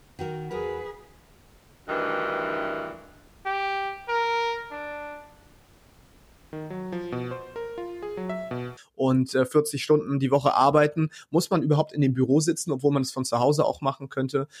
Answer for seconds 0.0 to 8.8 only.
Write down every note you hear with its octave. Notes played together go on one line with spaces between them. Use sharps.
D#3 F#4 A#4
E2 F#4 G#4 A#4 B4
D2 G2 D#3 E3
G4
A#4
D4
D#3
F#3
F3
B2
C5
A#4
F4
G#4
F#3
E5
B2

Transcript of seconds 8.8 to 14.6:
und äh, 40 Stunden die Woche arbeiten? Muss man überhaupt in dem Büro sitzen, obwohl man es von zu Hause auch machen könnte?